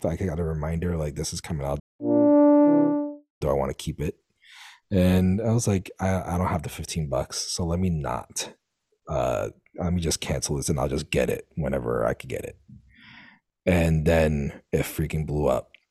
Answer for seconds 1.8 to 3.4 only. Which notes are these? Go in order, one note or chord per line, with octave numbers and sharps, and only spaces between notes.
A#2 D4
C3 E3